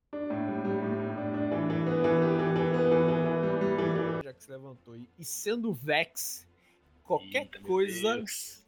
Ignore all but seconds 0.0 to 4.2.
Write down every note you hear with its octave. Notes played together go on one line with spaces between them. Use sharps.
D4
A2
G3
G3
A2
A2
D4
D4
E3
E3
B3
E3
G4
E3
E3
B3
E3
E3
E3
G3
G3
E3
E3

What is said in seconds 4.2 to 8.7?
Já que se levantou, e sendo Vex, qualquer Eita, coisa,